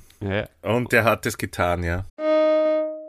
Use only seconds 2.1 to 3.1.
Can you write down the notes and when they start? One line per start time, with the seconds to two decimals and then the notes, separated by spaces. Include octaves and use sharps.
2.21 D#4